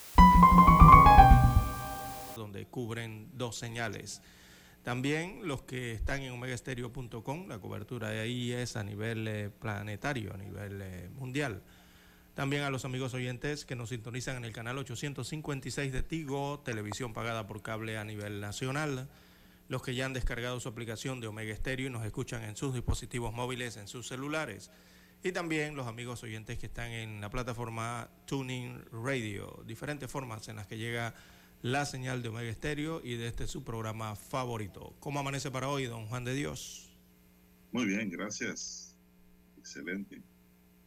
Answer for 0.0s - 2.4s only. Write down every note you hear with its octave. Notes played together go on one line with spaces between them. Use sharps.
F#3 B5
F3
C6
F3
C6
E3 C#6
D#3 D6
C6
D3 C#6
C#3 G#5
C3 G5
B2
A#2
A2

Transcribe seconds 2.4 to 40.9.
donde cubren dos señales. También los que están en omegaestereo.com, la cobertura de ahí es a nivel eh, planetario, a nivel eh, mundial. También a los amigos oyentes que nos sintonizan en el canal 856 de Tigo, televisión pagada por cable a nivel nacional. Los que ya han descargado su aplicación de Omega Stereo y nos escuchan en sus dispositivos móviles, en sus celulares. Y también los amigos oyentes que están en la plataforma Tuning Radio, diferentes formas en las que llega la señal de Omega Estéreo y de este su programa favorito. ¿Cómo amanece para hoy, don Juan de Dios? Muy bien, gracias. Excelente.